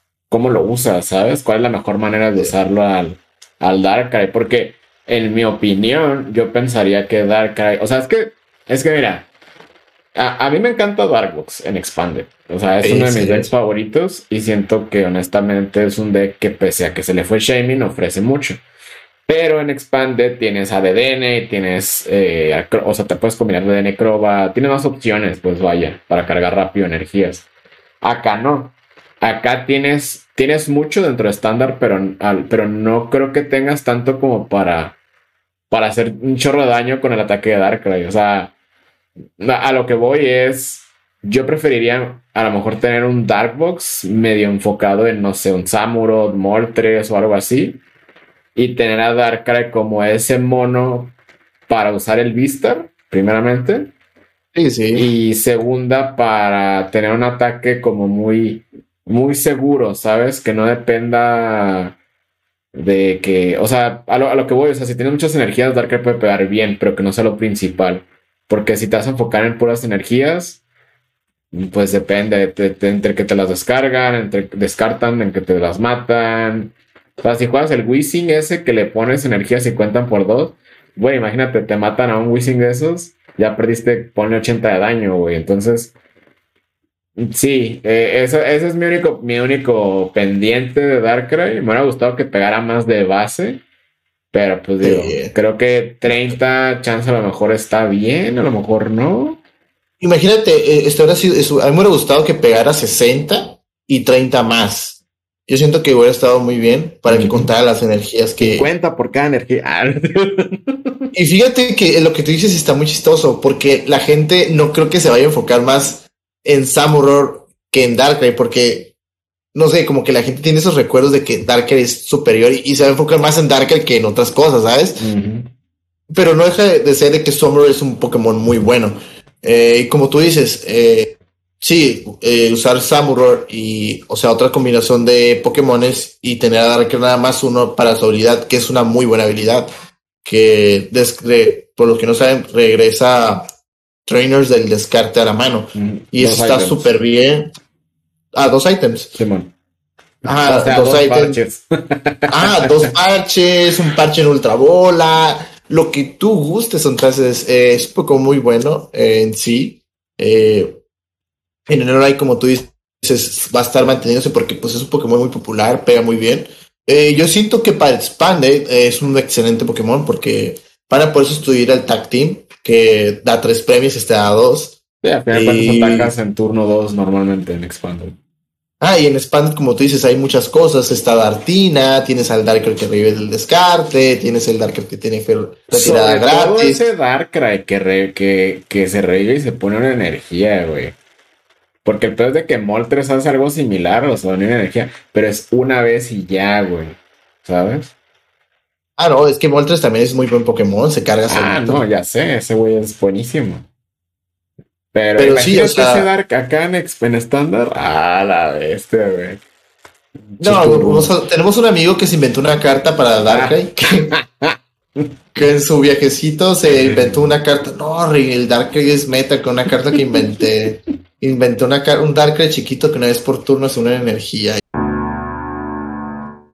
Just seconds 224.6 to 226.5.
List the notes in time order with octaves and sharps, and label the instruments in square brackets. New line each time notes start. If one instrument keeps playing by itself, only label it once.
[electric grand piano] D2 B2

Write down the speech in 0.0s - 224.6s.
cómo lo usas, ¿sabes? ¿Cuál es la mejor manera de usarlo al, al Darkrai? Porque, en mi opinión, yo pensaría que Darkrai. O sea, es que, es que mira, a, a mí me encanta Darkbox en Expanded. O sea, es Sí, uno de mis sí. decks favoritos y siento que honestamente es un deck que pese a que se le fue Shaming, ofrece mucho. Pero en Expanded tienes ADN, tienes, eh, o sea, te puedes combinar DN Croba, tienes más opciones, pues vaya, para cargar rápido energías. Acá no. Acá tienes, tienes mucho dentro de estándar, pero, al- pero no creo que tengas tanto como para, para hacer un chorro de daño con el ataque de Darkrai. O sea, a, lo que voy es, yo preferiría a lo mejor tener un Darkbox medio enfocado en, no sé, un Samurott, Moltres o algo así. Y tener a Darkrai como ese mono para usar el Vistar, primeramente. sí, sí. Y segunda, para tener un ataque como muy, muy seguro, ¿sabes? Que no dependa de que, o sea, a lo, a lo que voy, o sea, si tienes muchas energías, Darkrai puede pegar bien, pero que no sea lo principal. Porque si te vas a enfocar en puras energías, pues depende de- de- entre que te las descargan, entre descartan, en que te las matan. O sea, si juegas el Wizzing ese que le pones energías y cuentan por dos, güey, imagínate, te matan a un Wizzing de esos, ya perdiste, ponle 80 de daño, güey. Entonces, sí, eh, eso, ese es mi único, mi único pendiente de Darkrai. Me hubiera gustado que pegara más de base, pero pues digo, Sí. creo que 30 chance a lo mejor está bien, a lo mejor no. Imagínate, eh, esto hubiera sido, eso- a mí me hubiera gustado que pegara 60 y 30 más. Yo siento que hubiera estado muy bien para que contara las energías que... Cuenta por cada energía. Ah, Y fíjate que lo que tú dices está muy chistoso, porque la gente no creo que se vaya a enfocar más en Samuror que en Darkrai, porque, no sé, como que la gente tiene esos recuerdos de que Darkrai es superior y, y se va a enfocar más en Darkrai que en otras cosas, ¿sabes? Pero no deja de ser de que Summer es un Pokémon muy bueno. Eh, y como tú dices, eh, sí, eh, usar Samuror y, o sea, otra combinación de Pokémones y tener a Darker nada más uno para su habilidad, que es una muy buena habilidad, que por los que no saben, regresa trainers del descarte a la mano. Y está súper bien. Ah, dos items. Simón. Ah, O sea, dos, dos items. parches. Ah, dos parches, un parche en ultra bola, lo que tú gustes, entonces eh, es un poco muy bueno eh, en sí. Eh, en enero hay, como tú dices, va a estar manteniéndose porque pues es un Pokémon muy popular, pega muy bien. Eh, yo siento que para Expanded eh, es un excelente Pokémon porque van a poder sustituir al Tag Team que da tres premios, este da dos. Sí, al final de cuentas Y- atacas en turno 2 normalmente en Expanded. Ah, y en Expanded, como tú dices, hay muchas cosas. Está Dartina, tienes al Darker que revive del descarte, tienes el Darker que tiene que retirada Sobre todo gratis. ese Darkrai que, re- que, que se revive y se pone una energía, güey. Porque el peor es de que Moltres hace algo similar, o sea, una energía, pero es una vez y ya, güey. ¿Sabes? Ah, no, es que Moltres también es muy buen Pokémon, se carga Ah, solito. no, ya sé, ese güey es buenísimo. Pero, Pero sí, o sea, ese Dark acá en, en estándar, ah, la bestia, güey. No, tenemos un amigo que se inventó una carta para Darkrai. Ah. Que, en su viajecito se inventó una carta. No, el Darkrai es meta con una carta que inventé. Inventé una, un Darkrai chiquito que no es por turno, es una energía.